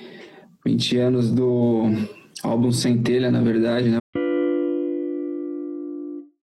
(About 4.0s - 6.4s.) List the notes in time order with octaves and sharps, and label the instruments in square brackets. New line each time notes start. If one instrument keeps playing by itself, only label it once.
[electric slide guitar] D4 F4 B4